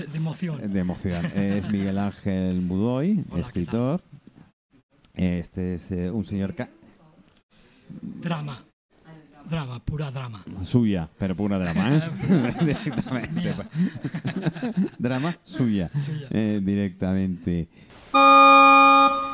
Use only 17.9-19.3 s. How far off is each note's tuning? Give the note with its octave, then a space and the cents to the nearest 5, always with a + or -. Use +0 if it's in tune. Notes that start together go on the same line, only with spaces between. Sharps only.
C#4 -15 D#6 -30